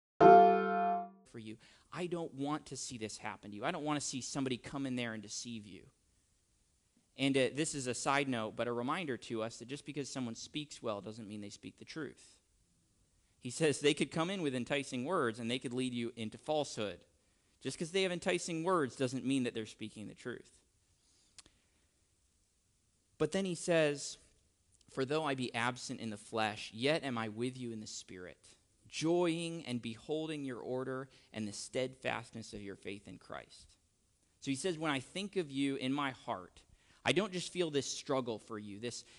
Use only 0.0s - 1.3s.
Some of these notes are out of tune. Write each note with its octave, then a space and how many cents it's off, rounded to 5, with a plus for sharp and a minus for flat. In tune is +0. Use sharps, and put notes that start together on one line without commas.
G3 -25 F4 +0 A4 +0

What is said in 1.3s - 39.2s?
for you. I don't want to see this happen to you. I don't want to see somebody come in there and deceive you. And uh, this is a side note, but a reminder to us that just because someone speaks well doesn't mean they speak the truth. He says they could come in with enticing words and they could lead you into falsehood. Just because they have enticing words doesn't mean that they're speaking the truth. But then he says, For though I be absent in the flesh, yet am I with you in the spirit, joying and beholding your order and the steadfastness of your faith in Christ. So he says, When I think of you in my heart, I don't just feel this struggle for you, this,